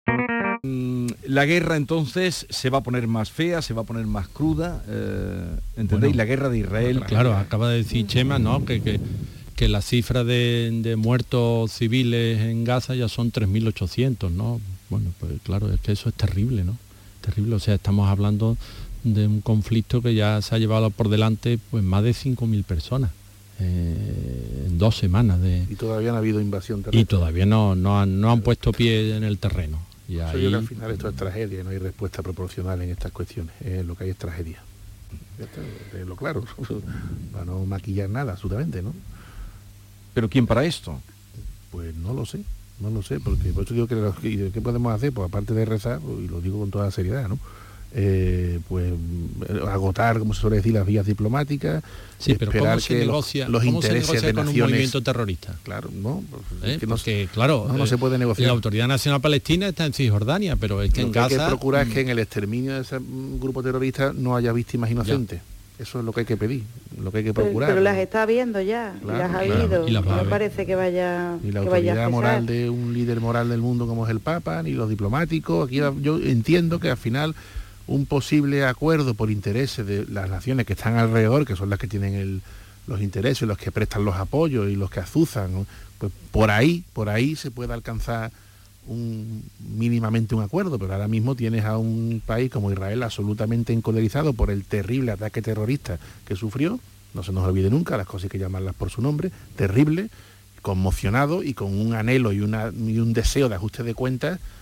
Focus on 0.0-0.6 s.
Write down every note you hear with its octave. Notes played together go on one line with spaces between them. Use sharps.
B2 A#3
B3
A#3
G3 A#3